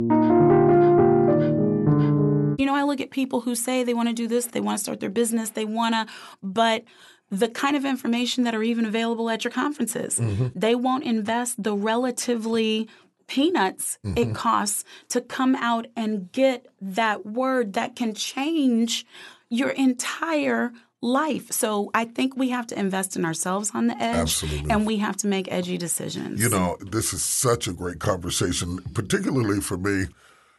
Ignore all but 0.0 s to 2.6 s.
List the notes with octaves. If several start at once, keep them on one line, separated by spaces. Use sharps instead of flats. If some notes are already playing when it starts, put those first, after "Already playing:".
Already playing: A#2
A#3 D#4
F4
D3
G4
G#3 F4
A#2 G4
D#3 D5
G#3
D3
G#3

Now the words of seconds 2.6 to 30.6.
You know, I look at people who say they want to do this, they want to start their business, they want to, but the kind of information that are even available at your conferences, Mm-hmm. they won't invest the relatively peanuts Mm-hmm. it costs to come out and get that word that can change your entire life. So I think we have to invest in ourselves on the edge Absolutely. and we have to make edgy decisions. You know, this is such a great conversation, particularly for me,